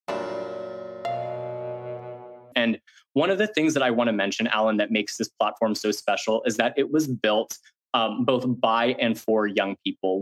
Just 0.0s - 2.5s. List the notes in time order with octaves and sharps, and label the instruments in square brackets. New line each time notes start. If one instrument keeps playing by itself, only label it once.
[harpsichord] F#2 A#2 [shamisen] G3 D4 E4
[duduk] B2 [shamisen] F5